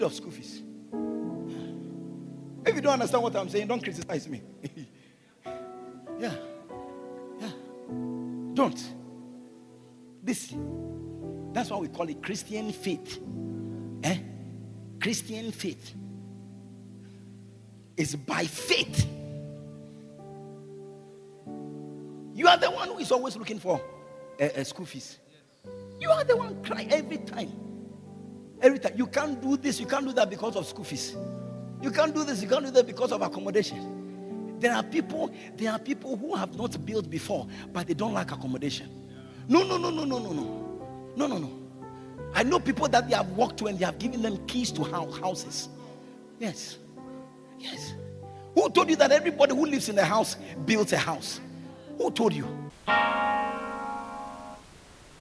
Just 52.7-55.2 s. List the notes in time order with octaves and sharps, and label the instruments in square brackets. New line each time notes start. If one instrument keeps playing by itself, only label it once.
[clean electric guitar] G#3 A#3 C4 C#4 A#4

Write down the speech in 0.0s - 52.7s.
of school fees. If you don't understand what I'm saying, don't criticize me. yeah. Yeah. Don't. This. That's why we call it Christian faith. Eh? Christian faith is by faith. You are the one who is always looking for a, a school fees. Are the one crying every time. Every time. You can't do this, you can't do that because of school fees. You can't do this, you can't do that because of accommodation. There are people, there are people who have not built before, but they don't like accommodation. No, no, no, no, no, no, no. No, no, no. I know people that they have walked to and they have given them keys to houses. Yes. Yes. Who told you that everybody who lives in a house builds a house? Who told you?